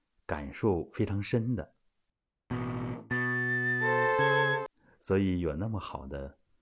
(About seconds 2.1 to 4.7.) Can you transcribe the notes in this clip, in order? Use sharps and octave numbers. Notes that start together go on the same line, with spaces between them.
A1 B2
B2 A6
A4 C5
C#3 G#6